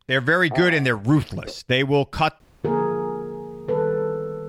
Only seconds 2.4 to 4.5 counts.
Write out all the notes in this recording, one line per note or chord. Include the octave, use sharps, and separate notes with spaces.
D3 F3 A#3 G#4 A#4
D#3 G3 B3 A4 B4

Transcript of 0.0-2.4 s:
They're very good and they're ruthless. They will cut.